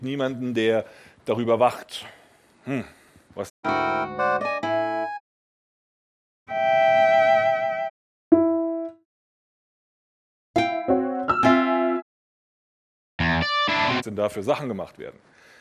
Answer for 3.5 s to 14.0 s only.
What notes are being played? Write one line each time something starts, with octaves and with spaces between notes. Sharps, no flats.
D2 G#2 E4 F#4 A#4 G5
C5 D5 F#5
D5 D#5 G#5
A2 E4 G#5
E5 G5
E4
E4 F5 G5
C4 F#4 C#5
E6 F6
C4 F4 E5 G#5
E2
D5
D4 E4
B2 C4